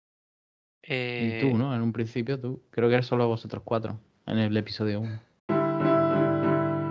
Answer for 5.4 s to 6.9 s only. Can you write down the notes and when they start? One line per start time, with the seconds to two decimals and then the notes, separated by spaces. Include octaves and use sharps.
5.49 D3 G3 E4
5.80 D3 G3 E4
6.11 D3 G3 E4
6.43 D3 G3 E4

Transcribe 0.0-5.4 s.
y tú, eh, ¿no? En un principio tú. Creo que eres solo vosotros cuatro en el episodio 1.